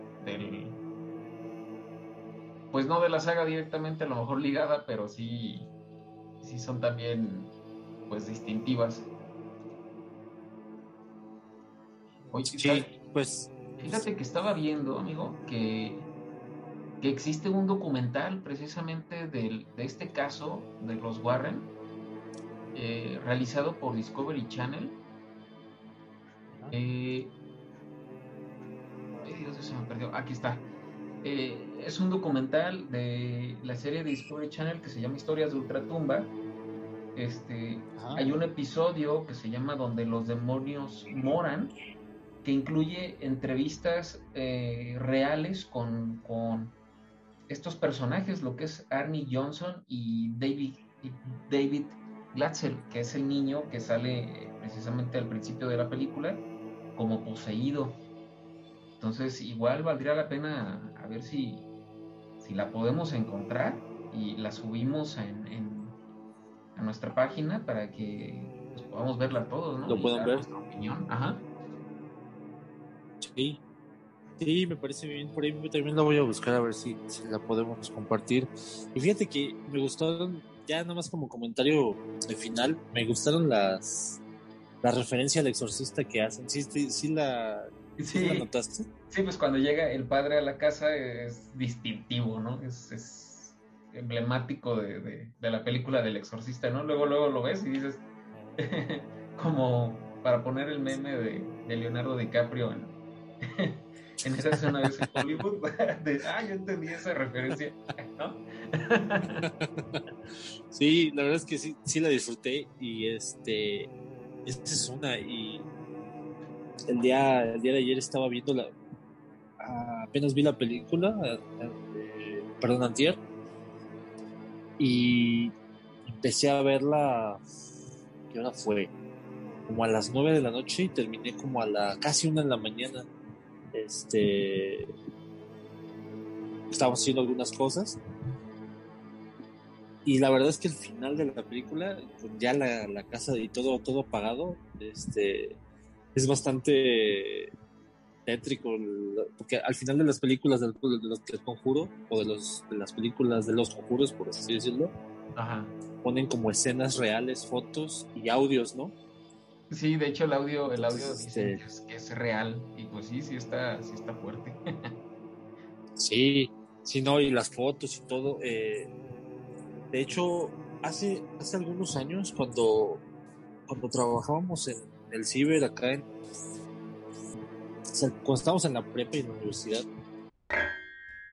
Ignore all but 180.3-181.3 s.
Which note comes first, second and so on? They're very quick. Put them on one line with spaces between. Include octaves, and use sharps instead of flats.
A#6 C7 G#6 G6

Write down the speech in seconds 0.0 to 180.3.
del pues no de la saga directamente, a lo mejor ligada, pero sí sí son también pues distintivas. Oye, sí, pues fíjate que estaba viendo, amigo, que que existe un documental precisamente de este caso de los Warren, eh, realizado por Discovery Channel. Eh, Dios, se me perdió. Aquí está. Eh, es un documental de la serie de Discovery Channel que se llama Historias de Ultratumba. Este, hay un episodio que se llama Donde los demonios moran, que incluye entrevistas reales con, con estos personajes, lo que es Arnie Johnson y David, David Glatzel, que es el niño que sale precisamente al principio de la película como poseído. Entonces, igual valdría la pena a ver si, si la podemos encontrar y la subimos en, a nuestra página para que pues, podamos verla todos, ¿no? Lo puedan ver. Nuestra opinión. Ajá. Sí, Sí, me parece bien. Por ahí también la voy a buscar a ver si, la podemos compartir. Y fíjate que me gustaron, ya nada más como comentario de final, me gustaron las la referencia al exorcista que hacen. Sí, sí, la, sí, notaste. Sí, pues cuando llega el padre a la casa es distintivo, ¿no? Es, emblemático de, de, la película del exorcista, ¿no? Luego, luego lo ves y dices, como para poner el meme de, de Leonardo DiCaprio en, en esa zona de Hollywood. ah, yo entendí esa referencia, sí, la verdad es que sí, sí la disfruté y este, esta es una y el día, el día de ayer estaba viendo la, apenas vi la película, eh, perdón, antier, y empecé a verla, ¿qué hora fue? Como a las nueve de la noche y terminé como a la casi una de la mañana este. Estábamos haciendo algunas cosas. Y la verdad es que el final de la película, ya la, casa y todo, todo apagado, este, es bastante tétrico, porque al final de las películas del, conjuro, o de, los, de las películas de los conjuros, por así decirlo, ponen como escenas reales, fotos y audios, ¿no? Sí, de hecho el audio, el audio dice este que es real y pues sí, sí está, sí está fuerte. sí, sí, no, y las fotos y todo. Eh, de hecho, hace, hace algunos años cuando, cuando trabajábamos en el ciber acá en... cuando estábamos en la prepa y en la universidad,